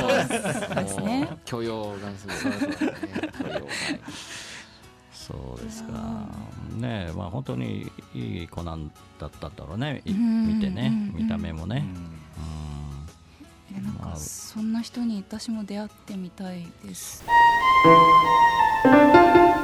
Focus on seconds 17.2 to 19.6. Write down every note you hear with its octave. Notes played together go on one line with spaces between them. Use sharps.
A#5
C6
E3
A#5
A5
C4
D4 A5
F4
F4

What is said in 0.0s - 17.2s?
そうです。ね。許容がすごい。ね許容がそうですかねえまあ本当にいい子なんだったんだろうね。いうん。見てね。うん。見た目もね。いやなんかそんな人に私も出会ってみたいです。